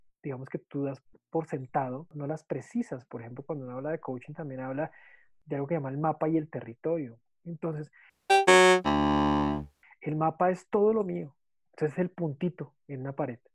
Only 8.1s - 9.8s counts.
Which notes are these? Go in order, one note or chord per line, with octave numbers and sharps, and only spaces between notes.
G4
F#3
D2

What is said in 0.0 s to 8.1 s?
digamos que tú das por sentado, no las precisas. Por ejemplo, cuando uno habla de coaching, también habla de algo que llama el mapa y el territorio. Entonces,